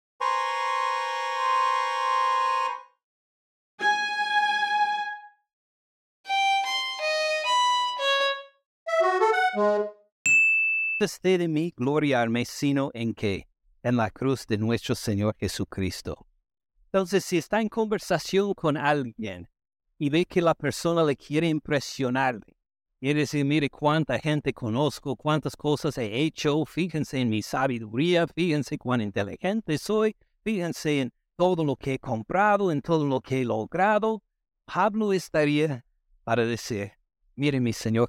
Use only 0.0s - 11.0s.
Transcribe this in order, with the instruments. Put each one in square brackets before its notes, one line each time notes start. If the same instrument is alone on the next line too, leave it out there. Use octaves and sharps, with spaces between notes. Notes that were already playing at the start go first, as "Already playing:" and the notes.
[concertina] B4 C5 G#5 A#5 C6 C#6
[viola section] G#5
[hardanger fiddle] G5
C6
D#5
B5
C#5
[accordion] E5
F#4
A4
F#5
G#3
[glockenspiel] E7